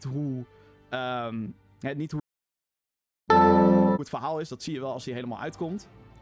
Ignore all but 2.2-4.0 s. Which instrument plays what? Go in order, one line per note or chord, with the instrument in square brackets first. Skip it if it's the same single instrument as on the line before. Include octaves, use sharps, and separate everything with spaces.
[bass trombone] F2 [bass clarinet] G3 [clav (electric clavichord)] A4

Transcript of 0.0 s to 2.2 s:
hoe, um, hè, niet hoe